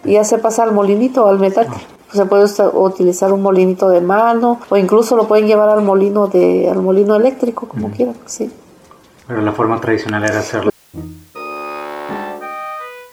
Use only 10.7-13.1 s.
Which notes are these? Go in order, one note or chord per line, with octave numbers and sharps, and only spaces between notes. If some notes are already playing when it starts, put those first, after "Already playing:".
F2 E3 D#4
D2 A#4 D#6
D3 G3 G#3 D#4 A5
D#5 G5
B4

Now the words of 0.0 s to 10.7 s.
Y ya se pasa al molinito, al metate. Se puede utilizar un molinito de mano o incluso lo pueden llevar al molino de al molino eléctrico como quieran, sí. Pero la forma tradicional era hacerlo.